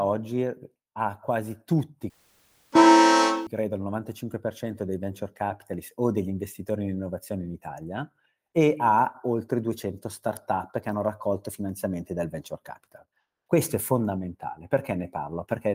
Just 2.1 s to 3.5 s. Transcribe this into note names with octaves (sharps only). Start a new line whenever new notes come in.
A3 C4 C#4 E4 A#5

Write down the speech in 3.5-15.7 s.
credo il 95% dei venture capitalist o degli investitori in innovazione in Italia e a oltre 200 start-up che hanno raccolto finanziamenti dal venture capital. Questo è fondamentale. Perché ne parlo? Perché